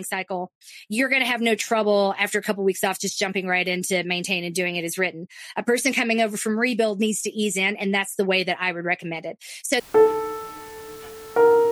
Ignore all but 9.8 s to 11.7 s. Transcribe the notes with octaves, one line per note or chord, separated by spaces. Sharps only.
A4
A#4